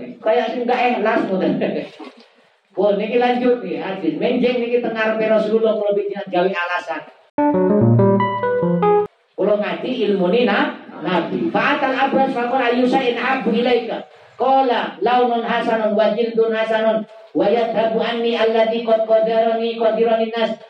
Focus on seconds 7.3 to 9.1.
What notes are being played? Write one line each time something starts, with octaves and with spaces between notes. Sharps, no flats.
D4
F#3
G#3
A#2
G3
B5
B4
F3
G#4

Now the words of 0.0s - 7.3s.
Kayak sing gak ikhlas boten. Oh, niki lanjut nih hadis. Menjeng niki tengar Rasulullah kalau bikin gawe alasan.